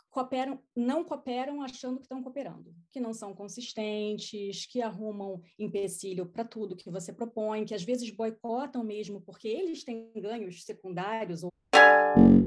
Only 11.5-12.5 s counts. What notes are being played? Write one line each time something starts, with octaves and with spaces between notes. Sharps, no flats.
D3 G3 G#5
F#1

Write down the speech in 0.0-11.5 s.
cooperam, não cooperam achando que estão cooperando, que não são consistentes, que arrumam empecilho para tudo que você propõe, que às vezes boicotam mesmo, porque eles têm ganhos secundários ou